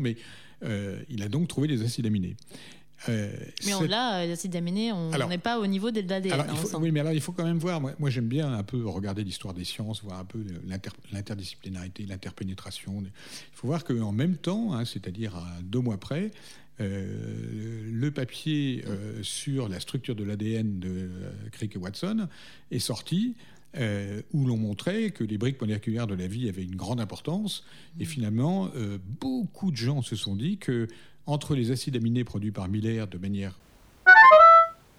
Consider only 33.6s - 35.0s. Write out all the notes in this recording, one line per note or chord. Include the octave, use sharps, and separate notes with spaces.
F#5
A5
C6
D#5
E5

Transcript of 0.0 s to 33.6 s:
mais il a donc trouvé des acides aminés. Euh, mais on l'a, l'acide aminé, on n'est pas au niveau de l'ADN. Oui, mais alors il faut quand même voir. Moi, j'aime bien un peu regarder l'histoire des sciences, voir un peu l'interdisciplinarité, l'interpénétration. Il faut voir qu'en même temps, hein, c'est-à-dire à deux mois près, euh, le papier euh, sur la structure de l'ADN de Crick et Watson est sorti. où l'on montrait que les briques moléculaires de la vie avaient une grande importance. Et finalement, beaucoup de gens se sont dit que entre les acides aminés produits par Miller de manière